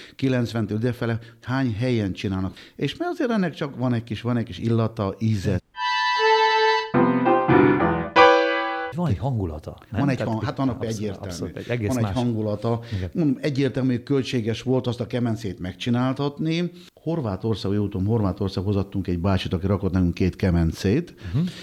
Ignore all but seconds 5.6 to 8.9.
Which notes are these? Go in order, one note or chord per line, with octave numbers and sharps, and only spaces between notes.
A5 B5 G6
A4
C3 F3 G3 B3 C4
D#4 F4 G4 C5
C2 G#2 B2 D3 E3 G3
B1 E2 G#3 D5
E4 B4 C#5 G5 B5 D6